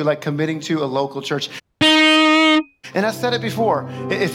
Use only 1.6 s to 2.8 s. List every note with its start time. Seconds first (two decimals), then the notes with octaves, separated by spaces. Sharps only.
1.82 D#4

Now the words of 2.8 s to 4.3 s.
And I said it before. If